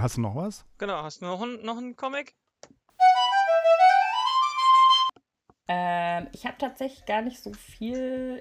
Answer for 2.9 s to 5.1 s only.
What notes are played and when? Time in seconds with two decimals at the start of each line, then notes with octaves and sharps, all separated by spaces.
2.99 F#5
3.14 B5
3.30 G5
3.46 E5
3.62 E5
3.78 F#5
3.89 G5
4.01 A5
4.12 B5
4.24 C6
4.40 D6
4.56 C6
4.72 C6
4.88 C6